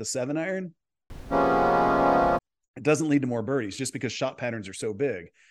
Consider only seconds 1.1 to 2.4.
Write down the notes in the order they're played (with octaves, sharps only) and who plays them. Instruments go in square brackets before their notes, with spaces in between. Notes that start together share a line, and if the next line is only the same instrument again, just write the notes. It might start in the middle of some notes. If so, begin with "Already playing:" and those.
[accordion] C3 F3 G#3 A#3 B3 C#4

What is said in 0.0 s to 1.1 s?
the seven iron,